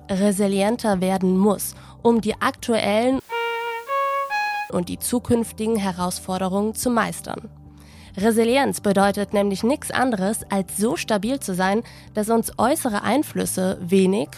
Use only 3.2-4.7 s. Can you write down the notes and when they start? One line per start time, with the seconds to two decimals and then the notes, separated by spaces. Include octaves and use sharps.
3.31 A#4
3.88 C#5
4.31 G#5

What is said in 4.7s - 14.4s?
und die zukünftigen Herausforderungen zu meistern. Resilienz bedeutet nämlich nichts anderes, als so stabil zu sein, dass uns äußere Einflüsse wenig